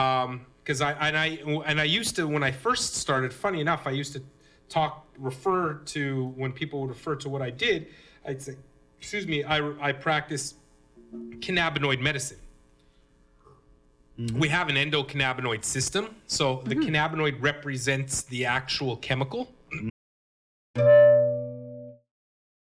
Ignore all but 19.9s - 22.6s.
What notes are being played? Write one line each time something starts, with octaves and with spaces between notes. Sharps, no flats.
B2 D5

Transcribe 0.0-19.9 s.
Um, because I and I and I used to when I first started. Funny enough, I used to talk refer to when people would refer to what I did. I'd say, "Excuse me, I I practice cannabinoid medicine." We have an endocannabinoid system, so the cannabinoid represents the actual chemical,